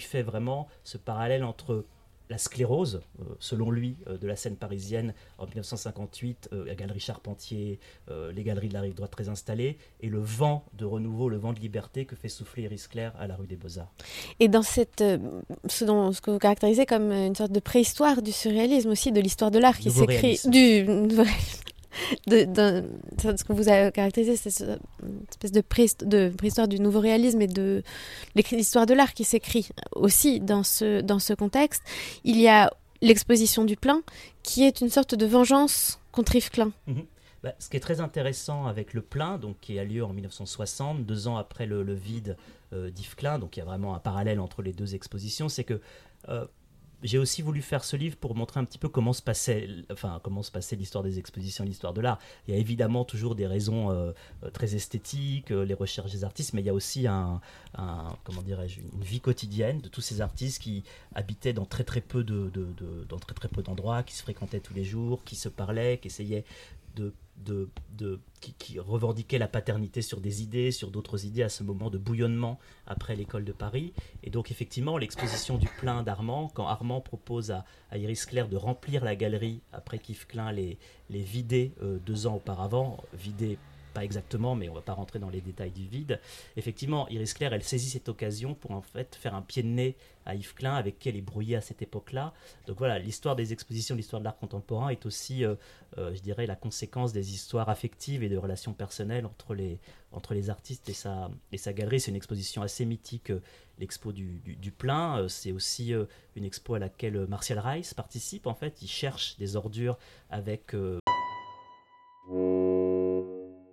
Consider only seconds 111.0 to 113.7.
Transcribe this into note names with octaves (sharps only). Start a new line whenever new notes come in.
B5
F#2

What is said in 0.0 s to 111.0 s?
fait vraiment ce parallèle entre la sclérose, euh, selon lui, euh, de la scène parisienne en 1958, euh, la galerie Charpentier, les galeries de la rive droite très installées, et le vent de renouveau, le vent de liberté que fait souffler Iris Claire à la rue des Beaux-Arts. Et dans cette, ce, dont, ce que vous caractérisez comme une sorte de préhistoire du surréalisme aussi, de l'histoire de l'art qui s'écrit, du de, ce que vous avez caractérisé, c'est cette espèce de, préhistoire du nouveau réalisme et de l'histoire de l'art qui s'écrit aussi dans ce, contexte. Il y a l'exposition du plein, qui est une sorte de vengeance contre Yves Klein. Mhm. Bah, ce qui est très intéressant avec le plein, donc qui a lieu en 1960, deux ans après le, vide euh, d'Yves Klein, donc il y a vraiment un parallèle entre les deux expositions, c'est que euh, j'ai aussi voulu faire ce livre pour montrer un petit peu comment se passait, l'histoire des expositions, l'histoire de l'art. Il y a évidemment toujours des raisons euh, euh, très esthétiques, euh, les recherches des artistes, mais il y a aussi un, comment dirais-je, une vie quotidienne de tous ces artistes qui habitaient dans très très peu très peu d'endroits, qui se fréquentaient tous les jours, qui se parlaient, qui essayaient de de, de qui, revendiquait la paternité sur des idées, sur d'autres idées à ce moment de bouillonnement après l'école de Paris. Et donc effectivement, l'exposition du plein d'Armand, quand Armand propose à, Iris Claire de remplir la galerie après qu'Yves Klein les, les euh, deux ans auparavant, vidé pas exactement, mais on va pas rentrer dans les détails du vide. Effectivement, Iris Claire, elle saisit cette occasion pour en fait faire un pied de nez à Yves Klein, avec qui elle est brouillée à cette époque-là. Donc voilà, l'histoire des expositions, l'histoire de l'art contemporain est aussi, euh, euh, je dirais, la conséquence des histoires affectives et de relations personnelles entre les, entre les artistes et sa, et sa galerie. C'est une exposition assez mythique, euh, l'expo du, plein. C'est aussi une expo à laquelle Martial Reiss participe. En fait, il cherche des ordures avec,